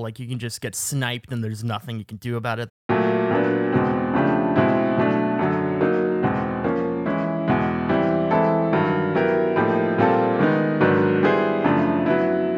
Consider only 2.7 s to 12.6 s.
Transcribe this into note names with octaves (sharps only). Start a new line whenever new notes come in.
A#2 F#3 A3
A#2 F#3 B3 D4
E2 B2 G#3 C4
C#3 F3 A3 D4 G4
B2 G#3 C4 E4
B2 F#3 A3 D4
F#2 D3 F#3
F#3 A#3 D#4
E2 B2 G#3 C4
F3 A#3 C#4
E3 G#3 C#4 E4
E2 B2 G#3
E3 G3 C4 E4
E3 G#3 C4 E4 A4
G2 D#3 F#3
F#3 B3 E4 G4 A#4
A2 F3 A#3 D#4 G4
A#2 G3 C4 F4 A4
D#3 G#3 B3 D#4
G#2 D#3 F#3 B3 D4
G3 B3 E4 G#4 C5
F#2 C#3 F3 A3 D4
F#3 B3 E4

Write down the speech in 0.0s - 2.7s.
Like you can just get sniped and there's nothing you can do about it.